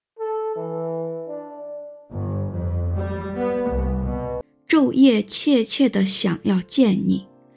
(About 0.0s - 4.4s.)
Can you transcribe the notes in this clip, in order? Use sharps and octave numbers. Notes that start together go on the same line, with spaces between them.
A4
E3
D4
G1
F2
G3
B3
C2
B2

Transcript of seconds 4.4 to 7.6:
昼夜切切地想要见你。